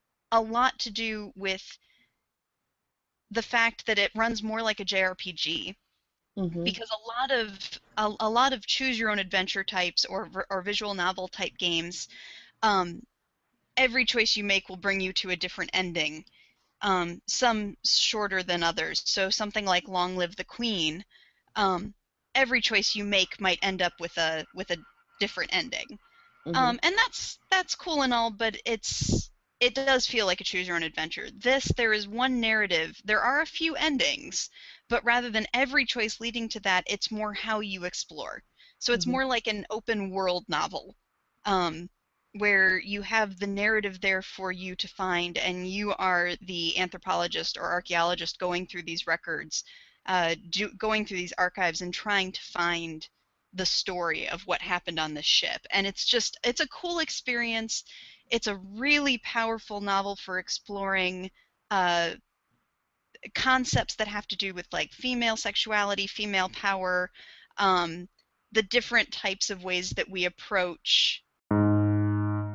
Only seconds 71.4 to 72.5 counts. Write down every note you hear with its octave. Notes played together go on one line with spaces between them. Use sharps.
G#2